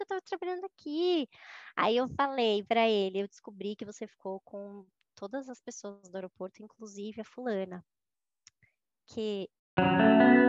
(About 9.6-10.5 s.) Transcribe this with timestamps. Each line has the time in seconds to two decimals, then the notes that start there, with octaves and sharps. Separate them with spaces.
9.78 F#3 C#4
9.99 A3 F#4
10.20 B3 B4